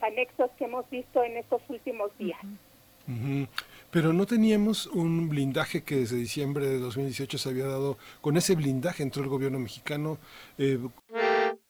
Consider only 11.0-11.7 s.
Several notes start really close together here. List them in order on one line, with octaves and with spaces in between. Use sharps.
A#3 A3 G4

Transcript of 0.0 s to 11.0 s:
anexos que hemos visto en estos últimos días. Pero no teníamos un blindaje que desde diciembre de 2018 se había dado, con ese blindaje entró el gobierno mexicano eh,